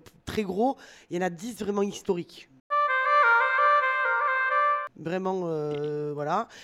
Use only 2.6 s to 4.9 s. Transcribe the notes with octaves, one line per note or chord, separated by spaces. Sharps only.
D5
C5
D5
A#4
C5
D5
C5
A#4
D5
C5
D5